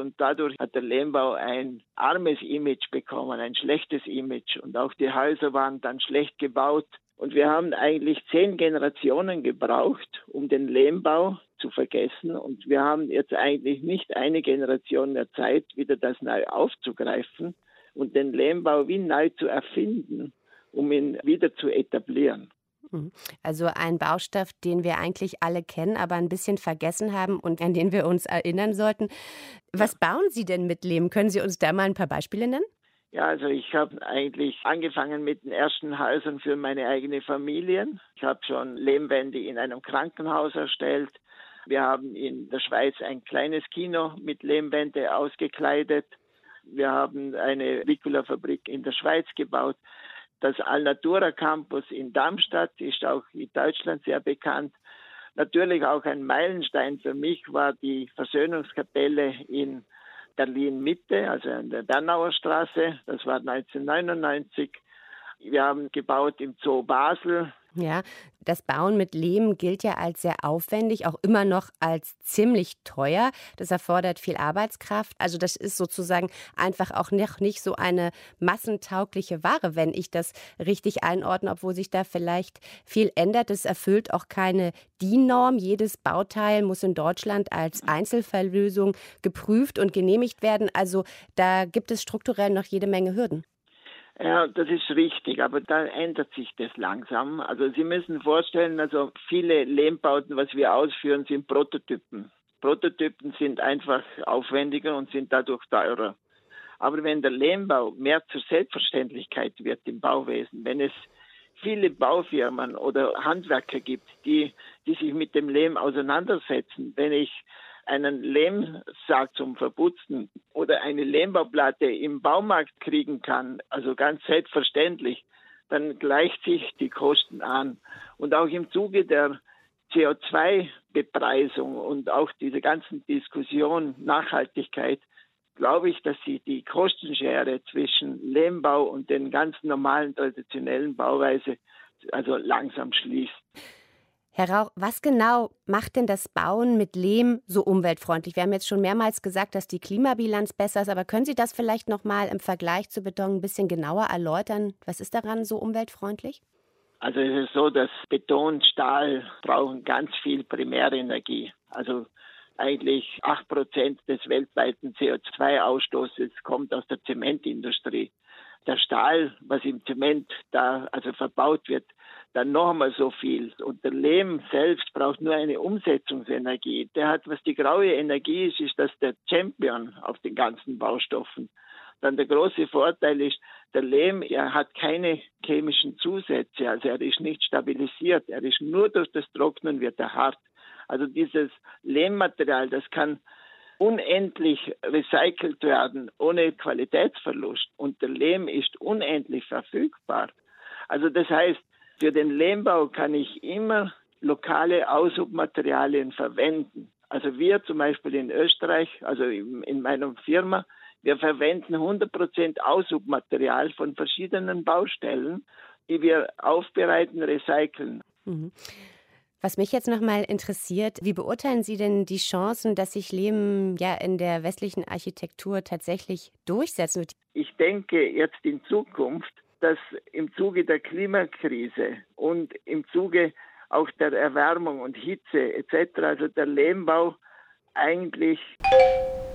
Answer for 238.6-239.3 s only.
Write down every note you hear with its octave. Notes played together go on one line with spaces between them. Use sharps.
G5
C5
F#5